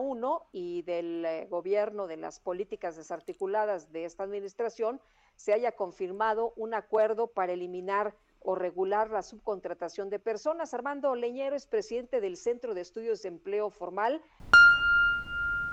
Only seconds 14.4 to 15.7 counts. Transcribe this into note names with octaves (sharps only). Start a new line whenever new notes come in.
F6